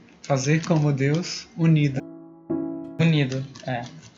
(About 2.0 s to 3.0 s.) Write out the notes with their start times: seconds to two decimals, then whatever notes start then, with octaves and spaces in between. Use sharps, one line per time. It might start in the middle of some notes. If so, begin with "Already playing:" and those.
Already playing: E3 C#4 E4
2.50 E3 C#4 E4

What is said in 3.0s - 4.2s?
Unido, é.